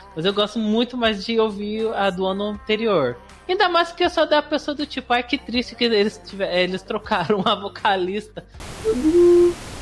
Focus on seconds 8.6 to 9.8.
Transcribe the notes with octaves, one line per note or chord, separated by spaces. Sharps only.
A4
B3
D#4
F4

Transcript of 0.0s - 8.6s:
Mas eu gosto muito mais de ouvir a do ano anterior. Ainda mais que eu sou da pessoa do tipo, ai que triste que eles, tiver, eles trocaram a vocalista.